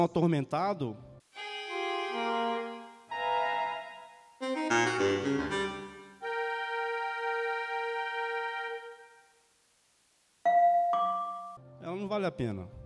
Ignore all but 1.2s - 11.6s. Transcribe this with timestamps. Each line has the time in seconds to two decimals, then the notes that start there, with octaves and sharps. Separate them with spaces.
1.34 G#4 G5
1.69 F4 G4 C6
2.11 A#3
3.11 B4 E5 F5 G#5 A#5
4.41 C4
4.56 D#4
4.70 A#2
4.86 F#4
4.99 G2
5.23 C#3
5.37 D2
5.50 G3
6.22 A#4 G5
10.45 F5
10.93 D6